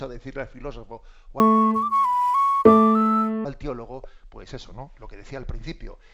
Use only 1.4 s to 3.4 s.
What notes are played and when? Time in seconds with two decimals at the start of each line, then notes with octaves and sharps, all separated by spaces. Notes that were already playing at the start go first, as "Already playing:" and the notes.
Already playing: A3 C#6
1.75 C#6
1.82 D6
1.91 C#6
2.04 B5
2.34 C#6
2.65 A3 D6
2.95 E6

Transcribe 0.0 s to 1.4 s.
a decirle al filósofo o